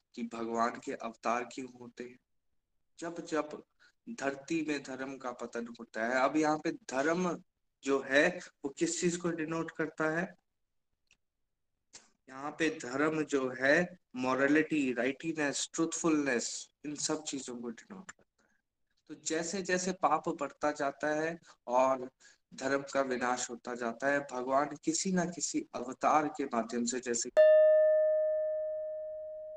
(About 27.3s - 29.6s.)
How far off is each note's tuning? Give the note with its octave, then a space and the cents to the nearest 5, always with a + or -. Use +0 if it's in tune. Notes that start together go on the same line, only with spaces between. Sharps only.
D#5 -5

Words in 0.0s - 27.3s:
कि भगवान के अवतार क्यों होते हैं। जब जब धरती में धर्म का पतन होता है, अब यहाँ पे धर्म जो है, वो किस चीज़ को डिनोट करता है? यहाँ पे धर्म जो है मॉरलिटी राइटीनेस ट्रूथफुलनेस इन सब चीज़ों को डिनोट करता है। तो जैसे जैसे पाप बढ़ता जाता है और धर्म का विनाश होता जाता है, भगवान किसी ना किसी अवतार के माध्यम से, जैसे